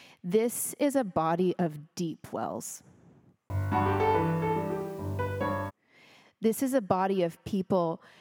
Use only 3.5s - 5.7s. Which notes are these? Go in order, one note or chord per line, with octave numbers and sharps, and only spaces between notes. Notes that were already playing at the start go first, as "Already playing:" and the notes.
Already playing: G1
G2 F#4
G4
A4
E3 B4
A4
G3
G4
G1
B4
G2 C#5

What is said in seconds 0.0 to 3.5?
This is a body of deep wells.